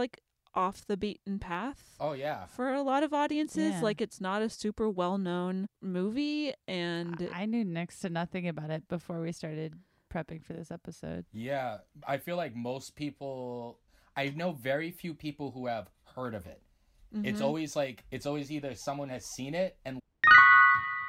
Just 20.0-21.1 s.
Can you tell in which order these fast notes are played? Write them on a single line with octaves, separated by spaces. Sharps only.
A#6 D#6 F#6 B6 C#6